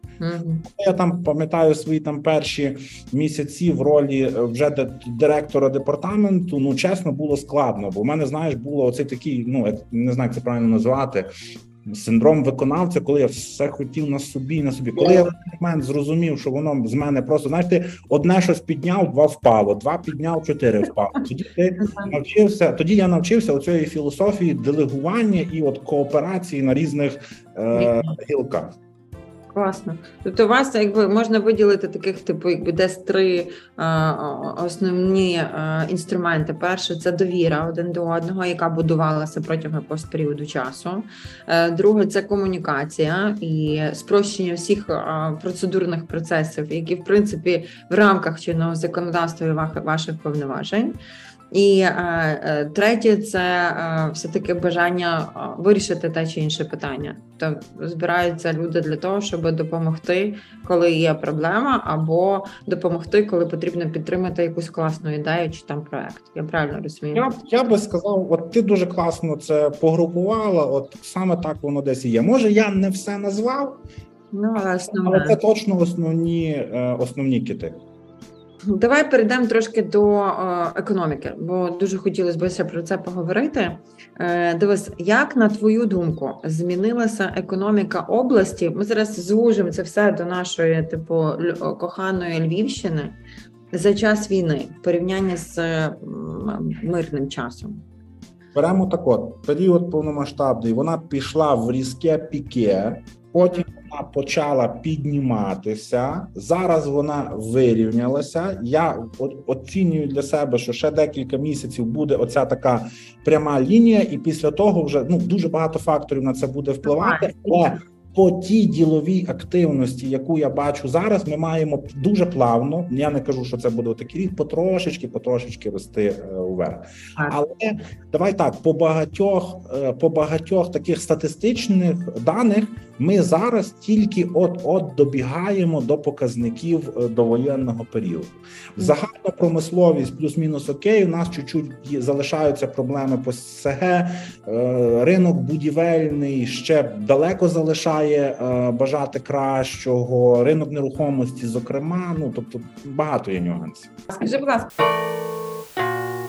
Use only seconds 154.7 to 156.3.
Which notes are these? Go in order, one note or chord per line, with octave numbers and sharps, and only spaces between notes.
E3 A3 A#4 D5
A#2 F#4